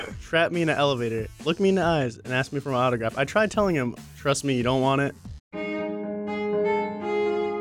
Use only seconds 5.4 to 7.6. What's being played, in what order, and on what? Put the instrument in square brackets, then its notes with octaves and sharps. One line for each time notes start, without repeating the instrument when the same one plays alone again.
[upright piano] G#3 [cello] D#4
[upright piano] G#3
G#3
[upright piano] G#3 [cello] G#4
[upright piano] G#3
[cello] A4
[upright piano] G#3
[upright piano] F4 [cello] G#4
[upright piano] F4